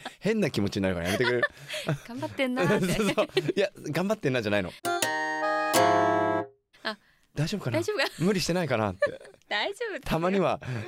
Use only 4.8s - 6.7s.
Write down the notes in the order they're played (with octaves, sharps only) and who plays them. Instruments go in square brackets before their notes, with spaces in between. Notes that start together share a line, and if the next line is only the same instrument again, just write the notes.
[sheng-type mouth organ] F4 [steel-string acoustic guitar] G4
[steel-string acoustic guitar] D#3 [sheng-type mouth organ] A#5
[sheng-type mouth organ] D#5 G#5
[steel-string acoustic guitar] G#2 F3 F#4 [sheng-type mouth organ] E4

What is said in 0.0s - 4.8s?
変な気持ちになるからやめてくれる？頑張ってんなーって。いや頑張ってんなじゃないの。